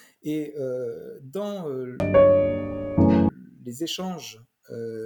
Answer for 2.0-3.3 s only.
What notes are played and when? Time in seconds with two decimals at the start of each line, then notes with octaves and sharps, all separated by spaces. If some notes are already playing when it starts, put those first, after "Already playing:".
Already playing: G2 D3 F#3 D5 D#5
2.14 C#5
2.97 F#2 C#3 E3 A3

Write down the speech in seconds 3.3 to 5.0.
les échanges